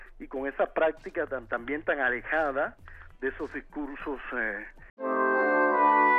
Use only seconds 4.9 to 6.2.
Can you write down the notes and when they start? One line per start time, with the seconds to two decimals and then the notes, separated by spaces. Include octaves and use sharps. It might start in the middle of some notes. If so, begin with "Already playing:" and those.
5.00 A3 C4 D#4 G4 C5
5.36 A3 D4 F#4
5.71 A3 D4 F#4 B4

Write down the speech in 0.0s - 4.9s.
y con esa práctica tan, también tan alejada de esos discursos eh,